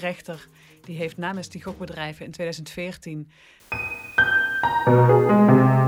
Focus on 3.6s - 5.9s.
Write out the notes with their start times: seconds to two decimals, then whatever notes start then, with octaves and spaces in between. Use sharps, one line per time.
3.72 D#7
4.18 G6
4.63 A#5
4.87 B2
5.09 G#4
5.29 G#3
5.48 C3